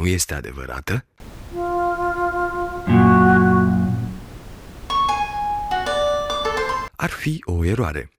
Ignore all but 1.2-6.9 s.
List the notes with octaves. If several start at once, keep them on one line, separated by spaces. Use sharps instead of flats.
F4
F#2 A#2 F#4
C#6
G#5
F#4
D5
D6
A4
C5
C6